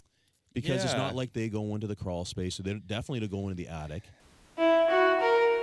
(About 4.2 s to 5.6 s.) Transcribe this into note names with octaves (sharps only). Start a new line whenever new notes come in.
E4
F#4
A#4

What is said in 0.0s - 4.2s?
Because it's not like they go into the crawl space, so they're definitely to go into the attic.